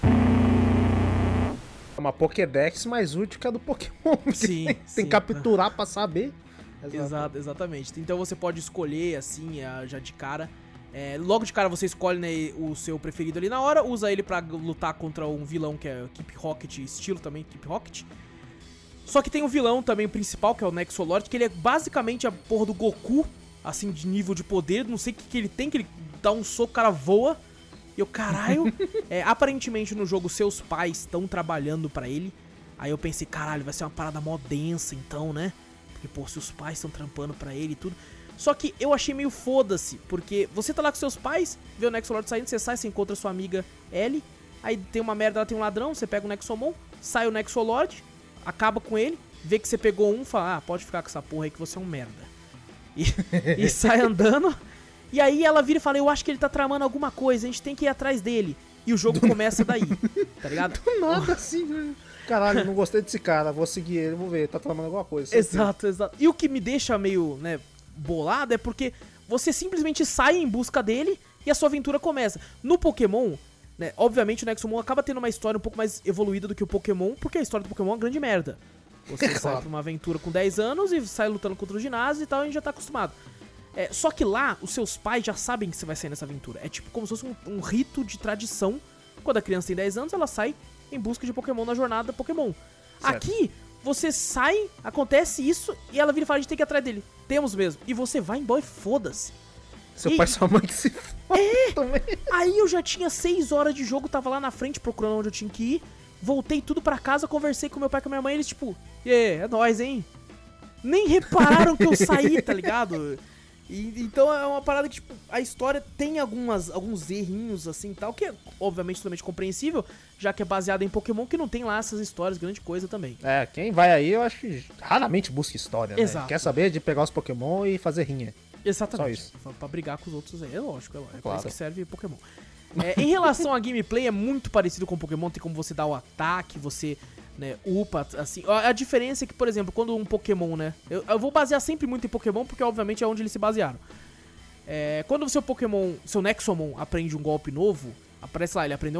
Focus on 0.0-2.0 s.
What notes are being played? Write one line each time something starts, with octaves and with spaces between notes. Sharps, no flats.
B1 F#2 A3 B3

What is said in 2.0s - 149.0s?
Uma Pokédex mais útil que a do Pokémon. Sim, tem sim. que capturar pra saber. Exato, exatamente. Então você pode escolher assim, já de cara. É, logo de cara você escolhe né, o seu preferido ali na hora, usa ele pra lutar contra um vilão que é Keep Rocket, estilo também Keep Rocket. Só que tem um vilão também principal, que é o Nexolord, que ele é basicamente a porra do Goku, assim, de nível de poder. Não sei o que, que ele tem, que ele dá um soco, o cara voa. E eu, caralho. é, aparentemente no jogo seus pais estão trabalhando pra ele. Aí eu pensei, caralho, vai ser uma parada mó densa então, né? Porque, pô, se os pais estão trampando pra ele e tudo. Só que eu achei meio foda-se, porque você tá lá com seus pais, vê o Nexolord saindo, você sai, você encontra sua amiga Ellie, aí tem uma merda, ela tem um ladrão, você pega o Nexomon, sai o Nexolord, acaba com ele, vê que você pegou um, fala, ah, pode ficar com essa porra aí que você é um merda. E, e sai andando, e aí ela vira e fala, eu acho que ele tá tramando alguma coisa, a gente tem que ir atrás dele. E o jogo começa daí, tá ligado? Nada assim, né? Caralho, não gostei desse cara. Vou seguir ele, vou ver. Tá tramando alguma coisa. Exato, exato. E o que me deixa meio, né, bolado é porque você simplesmente sai em busca dele e a sua aventura começa. No Pokémon, né, obviamente o Nexomon acaba tendo uma história um pouco mais evoluída do que o Pokémon, porque a história do Pokémon é uma grande merda. Você sai Claro. pra uma aventura com 10 anos e sai lutando contra o ginásio e tal, e a gente já tá acostumado. É, só que lá, os seus pais já sabem que você vai sair nessa aventura. É tipo como se fosse um, um rito de tradição. Quando a criança tem 10 anos, ela sai em busca de Pokémon na jornada Pokémon. Certo. Aqui, você sai, acontece isso, e ela vira e fala, a gente tem que ir atrás dele. Temos mesmo. E você vai embora e foda-se. Seu E- pai e sua mãe que se foda também. Aí eu já tinha 6 horas de jogo, tava lá na frente procurando onde eu tinha que ir. Voltei tudo pra casa, conversei com meu pai e com minha mãe, eles tipo, e aí, é nóis, hein? Nem repararam que eu saí, tá ligado? E, então é uma parada que, tipo, a história tem algumas, alguns errinhos assim tal, que é obviamente totalmente compreensível, já que é baseada em Pokémon, que não tem lá essas histórias, grande coisa também. É, quem vai aí, eu acho que raramente busca história, né? Exato. Quer saber de pegar os Pokémon e fazer rinha. Exatamente. Só isso. Pra, pra brigar com os outros aí. É lógico, é lógico. É pra Claro. isso que serve Pokémon. É, em relação à gameplay, é muito parecido com Pokémon. Tem como você dar o ataque, você né, upa, assim. A, diferença é que, por exemplo, quando um Pokémon, né? Eu, eu vou basear sempre muito em Pokémon, porque obviamente é onde eles se basearam. É, quando o seu Pokémon, seu Nexomon aprende um golpe novo, aparece lá, ele aprendeu